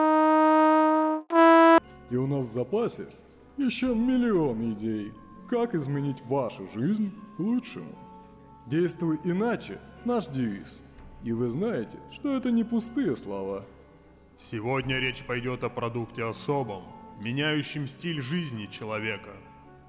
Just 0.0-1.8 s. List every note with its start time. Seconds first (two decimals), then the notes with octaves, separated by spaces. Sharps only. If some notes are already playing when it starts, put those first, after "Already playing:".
Already playing: D#4
1.33 E4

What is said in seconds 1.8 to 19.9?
И у нас в запасе еще миллион идей, как изменить вашу жизнь к лучшему. Действуй иначе– наш девиз. И вы знаете, что это не пустые слова. Сегодня речь пойдет о продукте особом, меняющем стиль жизни человека.